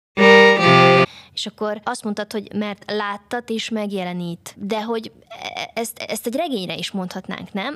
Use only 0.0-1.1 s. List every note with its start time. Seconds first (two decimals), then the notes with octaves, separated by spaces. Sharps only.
0.17 G3 A#4
0.60 C3 F3 G4